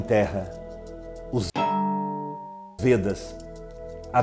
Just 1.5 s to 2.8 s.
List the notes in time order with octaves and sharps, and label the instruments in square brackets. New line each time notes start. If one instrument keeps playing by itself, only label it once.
[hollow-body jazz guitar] D3 E5 [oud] G3 [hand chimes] G#5 A#5